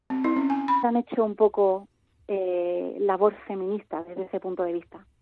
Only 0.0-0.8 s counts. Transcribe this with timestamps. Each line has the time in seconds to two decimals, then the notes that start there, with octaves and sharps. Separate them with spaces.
0.10 C4
0.24 E4
0.36 C#4
0.50 G#5
0.68 B5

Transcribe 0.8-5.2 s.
han hecho un poco eh, labor feminista desde ese punto de vista.